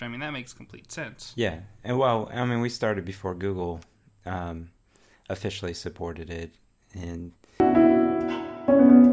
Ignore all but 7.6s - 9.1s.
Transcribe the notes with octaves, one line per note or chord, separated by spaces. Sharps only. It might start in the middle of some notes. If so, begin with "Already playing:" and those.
Already playing: D4 E4 F#4
E4
C#4
B3
B3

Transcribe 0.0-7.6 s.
I mean, that makes complete sense. yeah, and well, I mean, we started before Google um, officially supported it, and